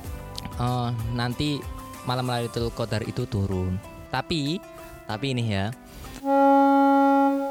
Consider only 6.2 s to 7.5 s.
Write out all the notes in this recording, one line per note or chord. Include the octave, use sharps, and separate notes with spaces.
C#4